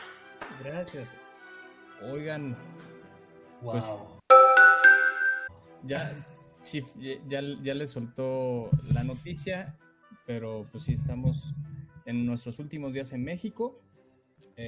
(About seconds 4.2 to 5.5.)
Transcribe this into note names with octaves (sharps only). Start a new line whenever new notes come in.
C5 G5 E6
F#6
G6